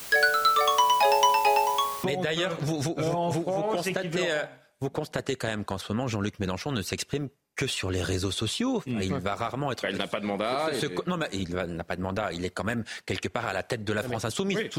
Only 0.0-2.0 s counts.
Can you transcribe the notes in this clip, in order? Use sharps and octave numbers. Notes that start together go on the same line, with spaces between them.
A4 D5 F#5 G#6
F#6
E6
E6
A4 D5 F#5 D6
C#6
B5
B5
G#4 C#5 E5 G#5
A5
B5
A5
G#4 C#5 E5 G#5
A5
B5
C#6